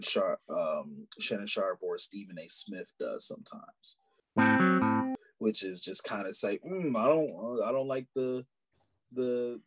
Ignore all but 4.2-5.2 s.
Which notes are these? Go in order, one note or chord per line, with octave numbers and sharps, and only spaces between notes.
A2 C4
F#3
A2